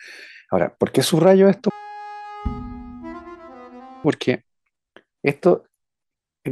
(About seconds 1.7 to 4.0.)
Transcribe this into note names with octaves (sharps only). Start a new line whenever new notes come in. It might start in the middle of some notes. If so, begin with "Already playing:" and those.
Already playing: G#4
B3
E4
F4
F4
E4
C4
B3
B3
C4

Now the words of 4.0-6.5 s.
Porque Esto,